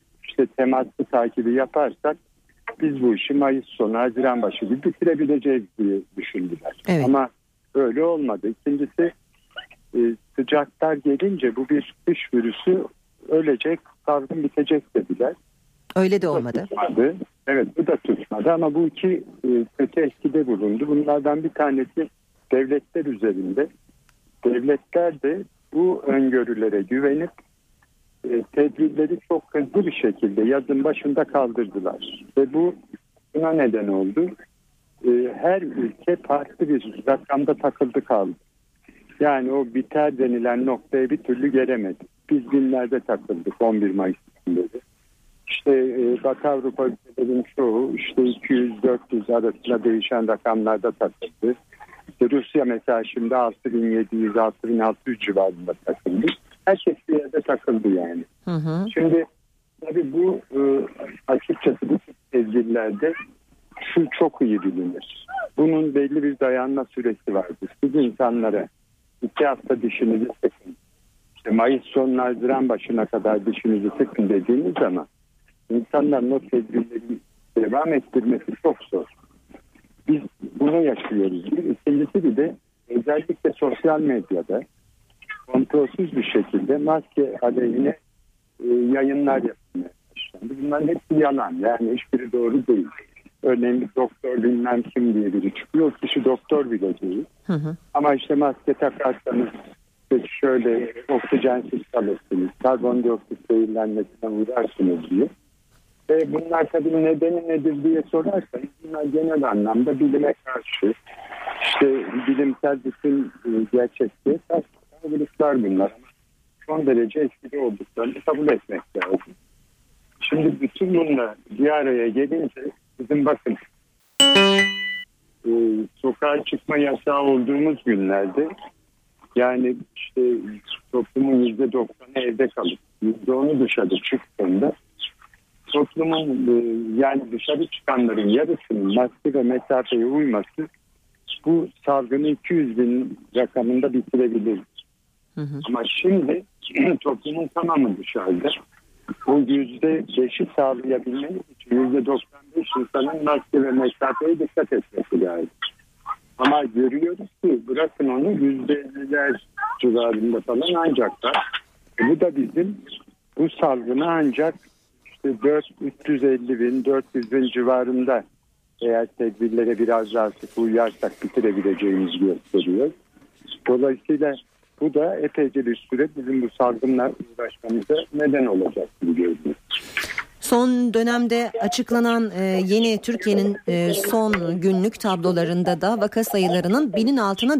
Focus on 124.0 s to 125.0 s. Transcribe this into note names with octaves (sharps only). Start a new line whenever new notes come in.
C#4 F#7
G3 D#7
B6